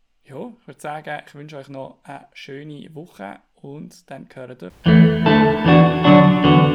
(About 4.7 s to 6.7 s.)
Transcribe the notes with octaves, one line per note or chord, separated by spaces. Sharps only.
E2 E3 A3
D2 D3 A3 E4 A4
E2 E3 D4 F#4
D3 F#3 D4 F#4
E2 D3 B3 F#4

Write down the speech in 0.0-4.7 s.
ja, ich würde sagen, ich wünsche euch noch eine schöne Woche und dann hören wir